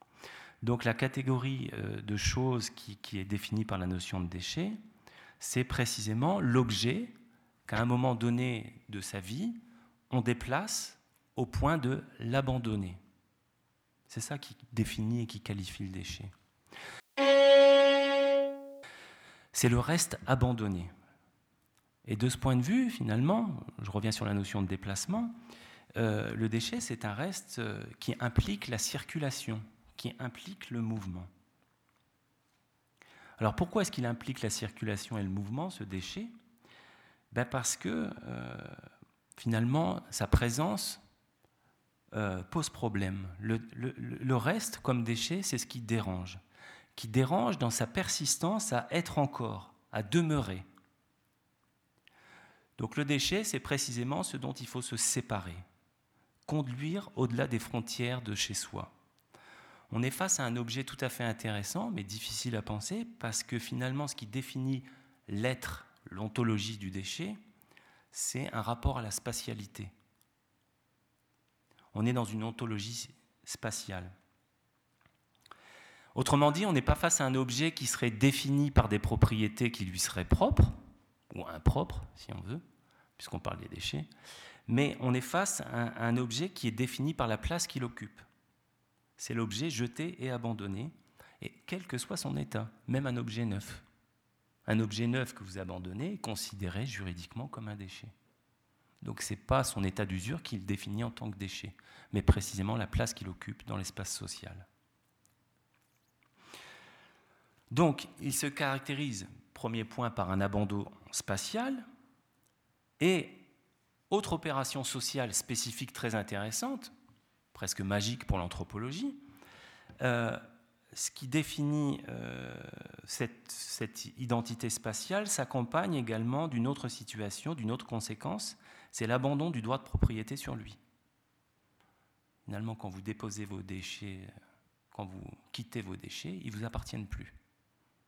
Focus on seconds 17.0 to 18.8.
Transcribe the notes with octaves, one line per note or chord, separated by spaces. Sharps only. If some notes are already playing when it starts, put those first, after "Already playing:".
C#4 C#5